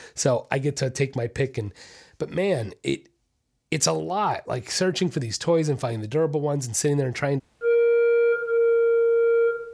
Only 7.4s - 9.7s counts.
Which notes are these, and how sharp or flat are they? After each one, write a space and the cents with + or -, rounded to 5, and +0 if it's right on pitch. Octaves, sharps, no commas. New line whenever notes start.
A#4 +10
A#4 -10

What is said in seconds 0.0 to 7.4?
so I get to take my pick. And but man, it it's a lot. Like searching for these toys and finding the durable ones and sitting there and trying